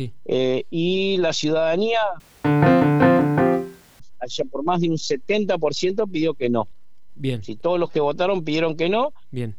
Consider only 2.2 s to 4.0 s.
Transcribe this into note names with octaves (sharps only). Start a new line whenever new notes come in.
D3
F3 C4
D3
F3 C4
D3
F3 C4 G4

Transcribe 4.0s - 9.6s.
allá por más de un 70% pidió que no. Bien. Si todos los que votaron pidieron que no, Bien.